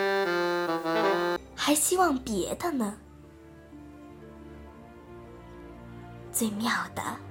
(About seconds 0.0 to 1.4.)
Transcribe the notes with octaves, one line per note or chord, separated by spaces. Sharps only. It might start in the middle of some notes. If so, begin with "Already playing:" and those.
Already playing: G3
F3
E3
E3
A3
G3
F3